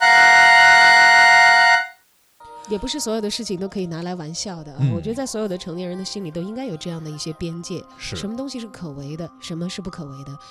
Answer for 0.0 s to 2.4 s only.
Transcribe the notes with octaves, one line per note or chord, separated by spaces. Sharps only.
F5 F#5 A#5 F#6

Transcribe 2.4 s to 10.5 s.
也不是所有的事情都可以拿来玩笑的。嗯我觉得在所有的成年人的心里都应该有这样的一些边界，是什么东西是可为的，什么是不可为的。